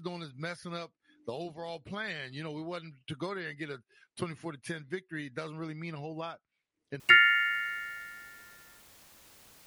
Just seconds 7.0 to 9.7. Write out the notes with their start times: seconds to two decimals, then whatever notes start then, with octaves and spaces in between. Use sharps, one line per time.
7.09 F6 A6 A#6 C7 C#7 F7